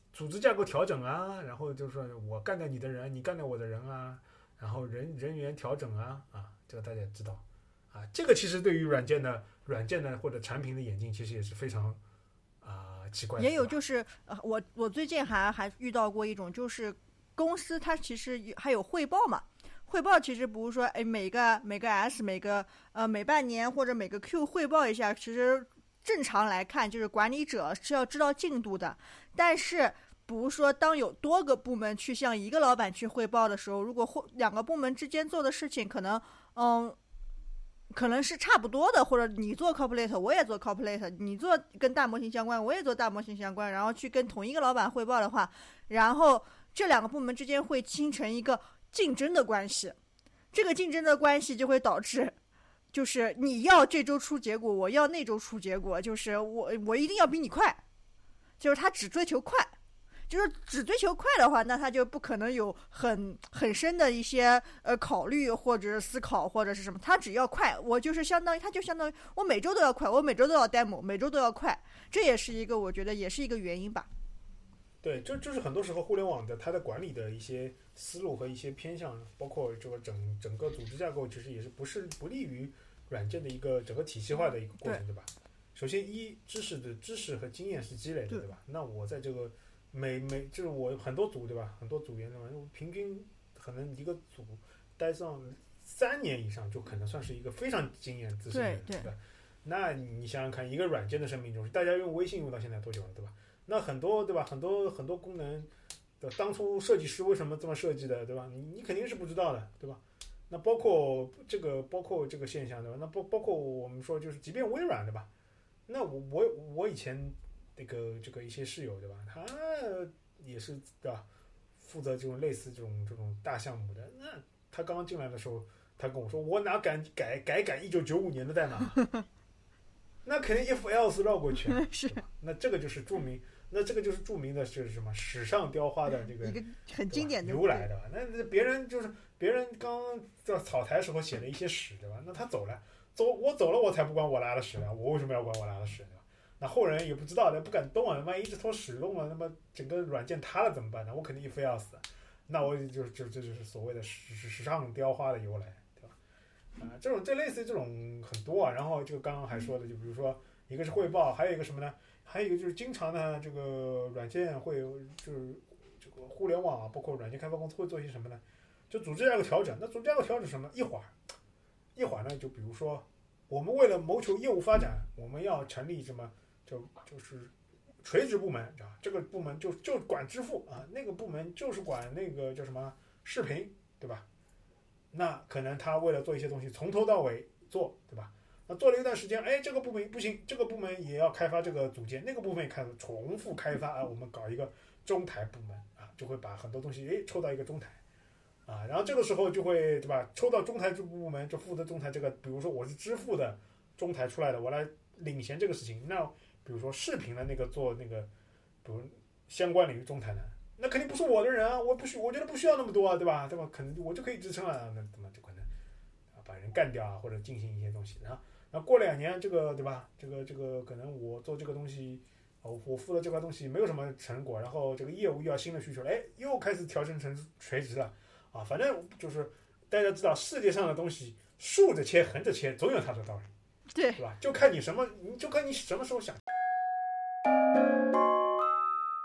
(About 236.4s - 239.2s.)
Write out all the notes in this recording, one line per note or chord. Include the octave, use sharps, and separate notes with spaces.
F#5 G#6
C4 D5 D#5 F5 G#5 D7
A#3 D4 C5 C#5 F6 G#6
F#4 D#5 G#5 C6 C#6
D#6 E6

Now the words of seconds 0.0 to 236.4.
组织架构调整啊，然后就说我干掉你的人，你干掉我的人啊，然后人人员调整啊啊，这个大家知道。啊，这个其实对于软件的、软件的或者产品的演进，其实也是非常啊、奇怪的。也有就是呃，我我最近还还遇到过一种，就是公司它其实还有汇报嘛。汇报其实不是说，哎，每个每个 S 每个呃每半年或者每个 Q 汇报一下，其实 正常来看，就是管理者是要知道进度的。但是，比如说当有多个部门去向一个老板去汇报的时候，如果或两个部门之间做的事情可能，嗯，可能是差不多的，或者你做 copilate，我也做 copilate，你做跟大模型相关，我也做大模型相关，然后去跟同一个老板汇报的话，然后这两个部门之间会形成一个竞争的关系，这个竞争的关系就会导致，就是你要这周出结果，我要那周出结果，就是我我一定要比你快，就是他只追求快。就是只追求快的话，那他就不可能有很很深的一些呃考虑或者思考或者是什么。他只要快，我就是相当于他就相当于我每周都要快，我每周都要 demo，每周都要快，这也是一个我觉得也是一个原因吧。对，这就是很多时候互联网的它的管理的一些思路和一些偏向，包括这个整整个组织架构，其实也是不是不利于软件的一个整个体系化的一个过程，对吧？首先，一知识的知识和经验是积累的，对对吧？那我在这个每每就是我很多组，对吧？很多组员对吧？我平均可能一个组待上三年以上，就可能算是一个非常经验资深的人，对对吧？那你想想看，一个软件的生命周期，大家用微信用到现在多久了，对吧？那很多对吧？很多很多功能的当初设计师为什么这么设计的，对吧？你你肯定是不知道的，对吧？那包括这个包括这个现象，对吧？那包包括我们说就是，即便微软，对吧？那我我我以前那个这个一些室友，对吧？他也是对吧？负责这种类似这种这种大项目的，那他刚刚进来的时候，他跟我说，我哪敢改改改一九九五年的代码？那肯定 if else 绕过去， 是吧那这个就是著名，那这个就是著名的是什么？史上雕花的这个个很经典的由来的吧？那那别人就是别人刚刚在草台时候写了一些史，对吧？那他走了，走我走了，我才不管我拉的屎呢，我为什么要管我拉的屎，对吧？那后人也不知道的，不敢动啊，万一这坨屎弄了，那么整个软件塌了怎么办呢？我肯定一非要死，那我就就这就是所谓的史史史上雕花的由来，对吧？啊，这种这类似于这种很多啊。然后就刚刚还说的，就比如说一个是汇报，还有一个什么呢？还有一个就是经常呢，这个软件会就是这个互联网啊，包括软件开发公司会做一些什么呢？就组织架构调整。那组织架构调整什么？一会儿一会儿呢，就比如说我们为了谋求业务发展，我们要成立什么？就就是垂直部门，啊，这个部门就就管支付啊，那个部门就是管那个叫什么视频，对吧？那可能他为了做一些东西，从头到尾做，对吧？那做了一段时间，哎，这个部门不行，这个部门也要开发这个组件，那个部门也开始重复开发啊，我们搞一个中台部门啊，就会把很多东西哎抽到一个中台啊，然后这个时候就会对吧？抽到中台这部门就负责中台这个，比如说我是支付的中台出来的，我来领衔这个事情。那比如说视频的那个做那个，比如相关领域中台的，那肯定不是我的人啊，我不需我觉得不需要那么多啊，对吧？对吧？可能我就可以支撑啊，那怎么就可能啊把人干掉啊，或者进行一些东西，然后然后过两年这个对吧？这个这个可能我做这个东西。哦，我付的这块东西没有什么成果，然后这个业务又要新的需求了，哎，又开始调整成垂直了，啊，反正就是大家知道世界上的东西竖着切、横着切，总有它的道理，对，对吧？就看你什么，你就看你什么时候想切。